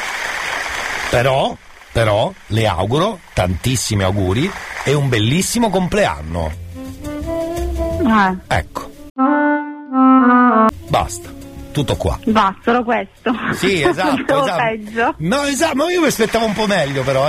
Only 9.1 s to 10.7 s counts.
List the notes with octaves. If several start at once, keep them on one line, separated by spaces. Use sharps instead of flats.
C4
D4
C4
B3
A3